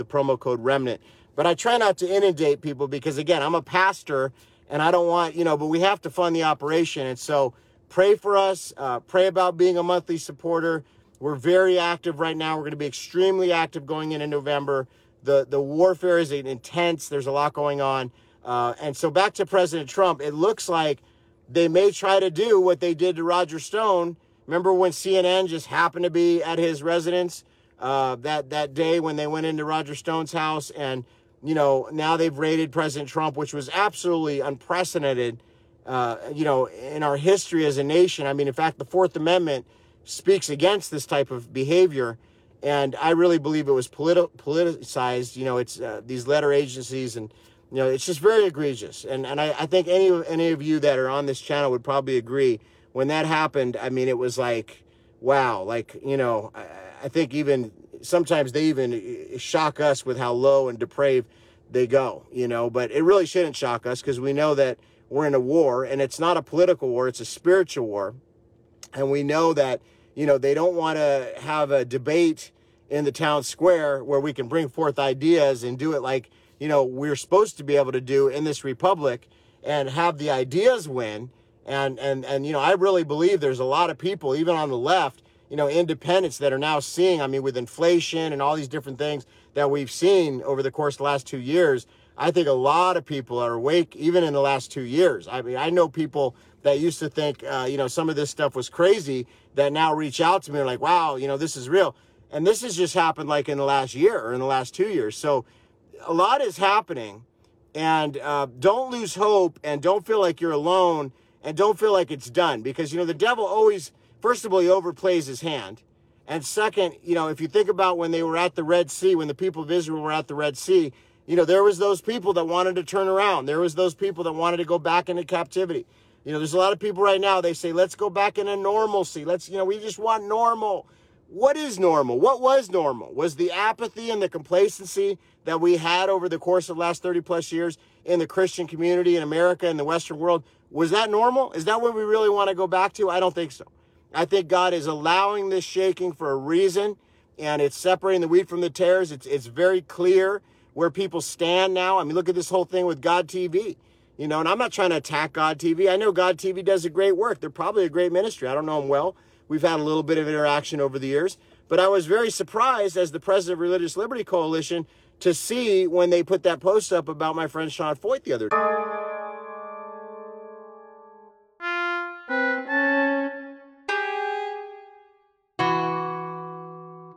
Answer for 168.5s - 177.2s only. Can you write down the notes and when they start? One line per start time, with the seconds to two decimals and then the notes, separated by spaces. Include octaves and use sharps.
168.51 G#3 A3 G#4 D5
171.62 F4
172.29 C4 B4
172.69 C#4 A5
173.89 G4 G#4
175.59 E3 F#4